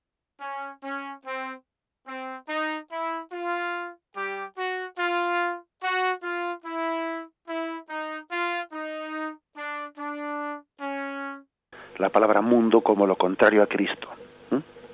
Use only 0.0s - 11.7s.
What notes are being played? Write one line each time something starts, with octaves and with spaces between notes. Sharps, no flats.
C#4
C#4
C4
C4
D#4
E4
F4
G3 G4
F#4
F4
F#4
F4
E4
E4
D#4
F4
D#4
D4
D4
C#4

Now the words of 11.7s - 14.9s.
la palabra mundo como lo contrario a Cristo.